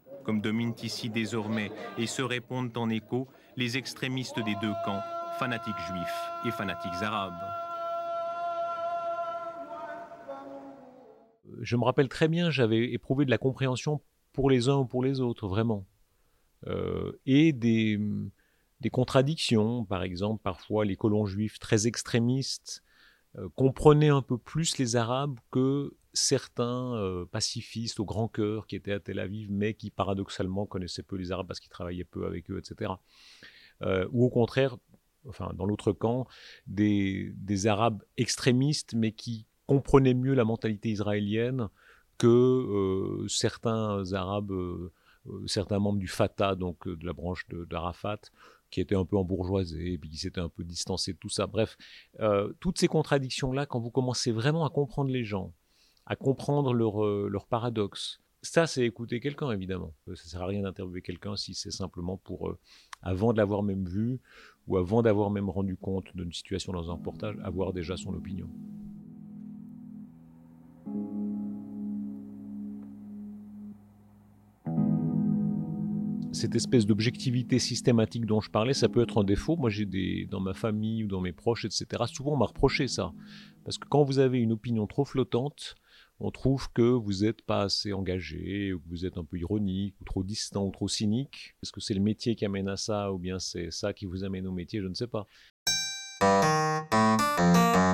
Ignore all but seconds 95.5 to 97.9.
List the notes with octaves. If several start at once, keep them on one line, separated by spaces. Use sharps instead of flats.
G5
G2
D#3
A2
D4
F2
A#3
F#2